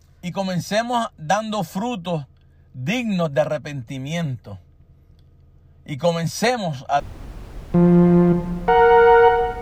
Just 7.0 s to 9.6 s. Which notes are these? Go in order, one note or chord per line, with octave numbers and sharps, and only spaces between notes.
F3
A#4 F#5